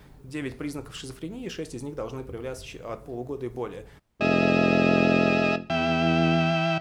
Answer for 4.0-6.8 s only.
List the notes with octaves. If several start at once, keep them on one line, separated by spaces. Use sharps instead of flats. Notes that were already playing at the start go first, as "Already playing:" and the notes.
F1 G#4 D#5 E5
E2 E3 E5 G5